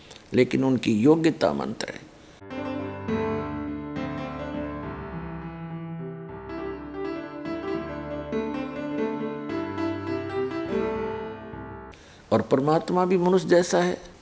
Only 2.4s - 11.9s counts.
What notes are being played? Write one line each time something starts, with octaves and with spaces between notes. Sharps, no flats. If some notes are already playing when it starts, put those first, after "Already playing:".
Already playing: G2
D3 C4
D4
C4
G2
D2 A3
D3
D3
D2 C4
C4
D3
D4
D2
C2
E3
E3
E3
C3
C2
E4
D3 G4
D3
G4
E4
D3 D4
D2 E4
G4
E4
D2
D4
D3
D4
D3 A3
C4
D3
D4
D3
A3
D3 A3
G2 E4
G2 E4
C3 E4
G4
C3
E4
C2 G3
A3
C2
C2
C2